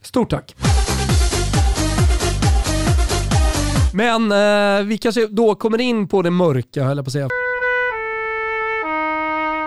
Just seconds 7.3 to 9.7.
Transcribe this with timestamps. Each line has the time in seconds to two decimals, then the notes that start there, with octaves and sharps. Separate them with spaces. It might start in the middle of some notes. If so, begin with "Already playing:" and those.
Already playing: B4
7.61 B4
7.92 A4
8.84 D#4